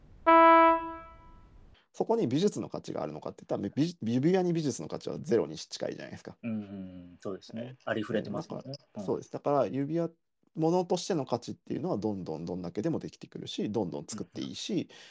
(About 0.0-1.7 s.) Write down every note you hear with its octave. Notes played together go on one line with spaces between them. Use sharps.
E4